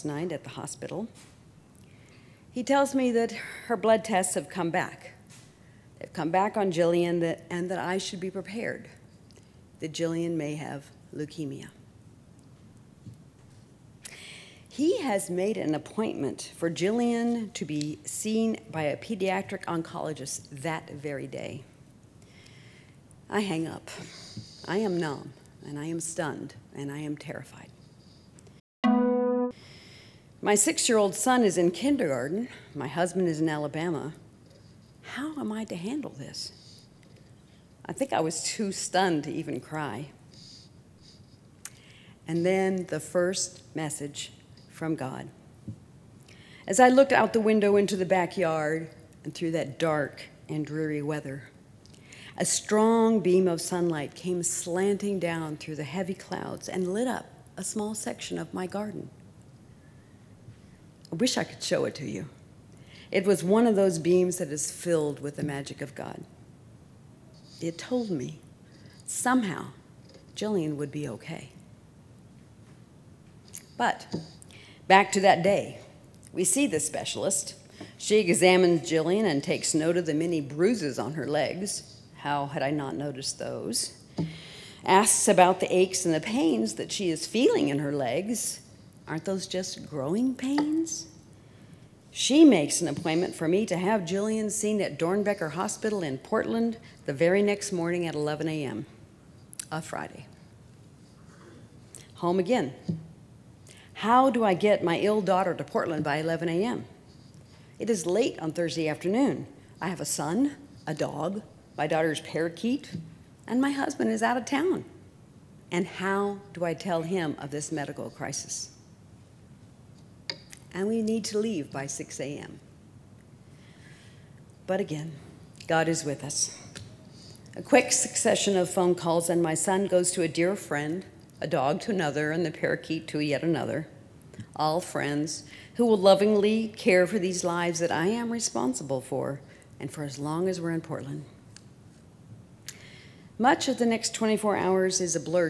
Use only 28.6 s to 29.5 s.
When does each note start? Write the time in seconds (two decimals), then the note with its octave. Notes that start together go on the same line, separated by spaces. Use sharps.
28.84 A3 B3